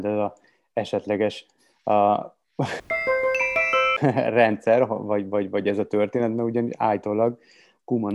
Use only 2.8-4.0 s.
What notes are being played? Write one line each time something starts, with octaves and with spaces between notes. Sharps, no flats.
E5 C7
C5
C5
E7
B5 D7
E5 D7
C5 E6